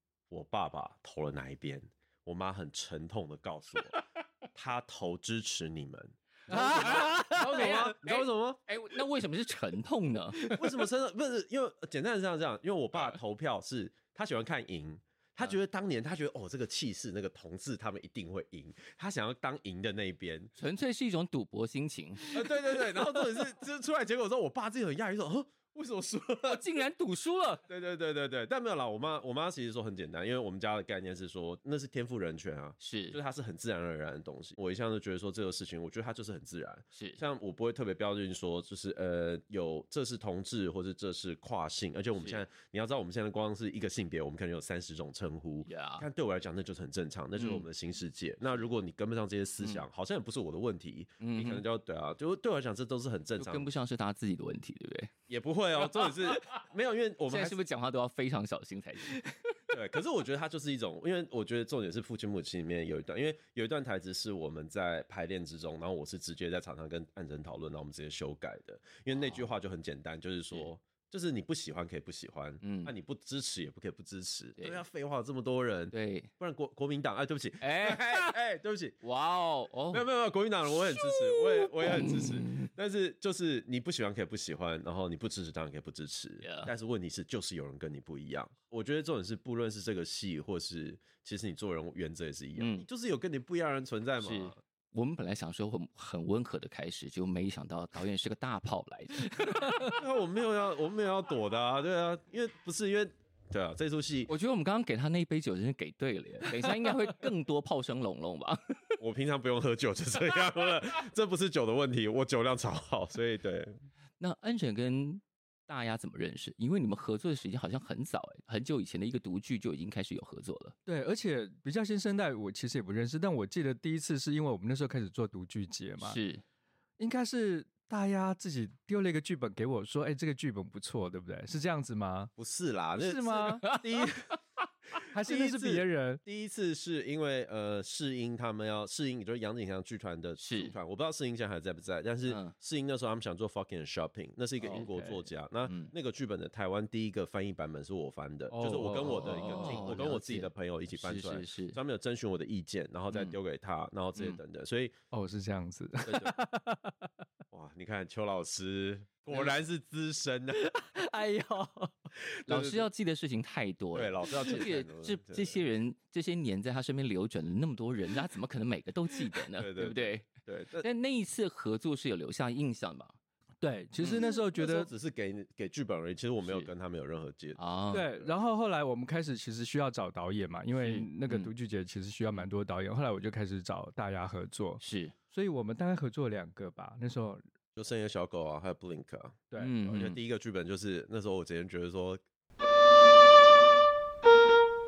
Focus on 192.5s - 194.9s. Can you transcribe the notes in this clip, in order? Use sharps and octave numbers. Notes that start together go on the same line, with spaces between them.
D5
A#4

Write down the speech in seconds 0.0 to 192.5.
我爸爸投了哪一边，我妈很沉痛的告诉我，她投支持你们啊，你知道为什么吗？你知道为什么吗？哎，那为什么是沉痛呢？为什么沉痛？不是因为简单是这样这样，因为我爸投票是他喜欢看赢。他觉得当年，他觉得哦，这个气势，那个同志他们一定会赢，他想要当赢的那一边，纯粹是一种赌博心情。呃，对对对，然后重点是，就是出来结果之后，我爸自己很讶异说，哦。为什么输了？我竟然赌输了！对对对对对，但没有啦。我妈我妈其实说很简单，因为我们家的概念是说那是天赋人权啊，是，就是它是很自然而然的东西。我一向都觉得说这个事情，我觉得它就是很自然。是，像我不会特别标准说，就是呃有这是同志或者这是跨性，而且我们现在你要知道，我们现在光是一个性别，我们可能有三十种称呼。Yeah. 但对我来讲，那就是很正常，那就是我们的新世界。嗯、那如果你跟不上这些思想，嗯、好像也不是我的问题，嗯、你可能就要对啊，就对我来讲，这都是很正常。跟不上是他自己的问题，对不对？也不会哦，重点是。没有，因为我们现在是不是讲话都要非常小心才行？对，可是我觉得它就是一种，因为我觉得重点是父亲母亲里面有一段，因为有一段台词是我们在排练之中，然后我是直接在场上跟安神讨论，然后我们直接修改的。因为那句话就很简单，就是说就是你不喜欢可以不喜欢，嗯，那你不支持也不可以不支持。对啊，废话这么多人，对，不然国国民党，哎，对不起，哎哎，对不起，哇哦，哦，没有没有没有，国民党我很支持，我也我也很支持，但是就是你不喜欢可以不喜欢，然后你不支持当然可以不支持，但是问题是就是有人跟你不一样。我觉得这种是不论是这个戏，或是其实你做人原则也是一样，你就是有跟你不一样的人存在嘛。我们本来想说很很温和的开始，就没想到导演是个大炮来的。那我没有要，我没有要躲的啊，对啊，因为不是因为，对啊，这出戏，我觉得我们刚刚给他那一杯酒真是给对了耶，等一下应该会更多炮声隆隆吧。我平常不用喝酒就这样了，这不是酒的问题，我酒量超好，所以对。那恩辰跟。大家怎么认识？因为你们合作的时间好像很早哎，很久以前的一个独剧就已经开始有合作了。对，而且比较新生代，我其实也不认识。但我记得第一次是因为我们那时候开始做独剧节嘛，是，应该是大家自己丢了一个剧本给我，说：“哎，这个剧本不错，对不对？”是这样子吗？不是啦，那是吗？第一。还是那是别人第。第一次是因为呃，世英他们要世英，就是杨景祥剧团的剧团，我不知道世英现在还在不在。但是世英那时候他们想做 Fucking Shopping，那是一个英国作家。那那个剧本的台湾第一个翻译版本是我翻的，就是我跟我的一个，我跟我自己的朋友一起翻出来，是是，他们有征询我的意见，然后再丢给他，然后这些等等。所以哦，是这样子。哇，你看邱老师 果然是资深的。哎呦。老师要记的事情太多了，对，老师要记得这这些人这些年在他身边流转了那么多人，他怎么可能每个都记得呢？对不对？对。但那一次合作是有留下印象吧？对，其实那时候觉得只是给给剧本而已，其实我没有跟他们有任何接触。对，然后后来我们开始其实需要找导演嘛，因为那个独剧节其实需要蛮多导演。后来我就开始找大家合作，是，所以我们大概合作两个吧。那时候 就深夜小狗啊，还有 Blink 啊。对，我觉得第一个剧本就是那时候我直接觉得说。